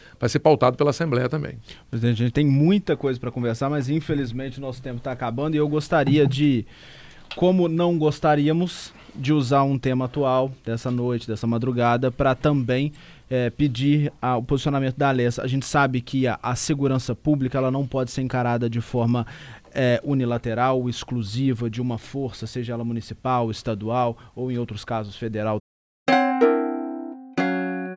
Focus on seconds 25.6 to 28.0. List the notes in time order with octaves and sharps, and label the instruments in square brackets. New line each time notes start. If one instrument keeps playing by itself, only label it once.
[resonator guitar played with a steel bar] C4 F#5 [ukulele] C#5
[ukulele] D4 E4 A#4
[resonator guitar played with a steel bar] F#3 [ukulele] C#4 F5